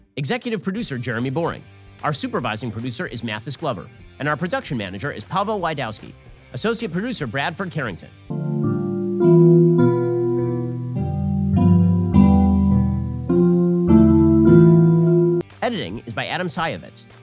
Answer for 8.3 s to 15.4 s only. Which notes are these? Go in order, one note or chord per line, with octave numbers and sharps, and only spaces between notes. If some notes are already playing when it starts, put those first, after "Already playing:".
Already playing: D3 F3 A3 C4 F4
A2 G3 D4 F4
E3 B3 F4
B2 B3 F4
E2 B2 B3
F2 D3 G3
G2 F3 B3
E2 D3 G3 B3
E2 B2 B3
C3 F3 C4 F4
E2 D3 A3 E4
A2 E3 B3 F4
E3 B3 F4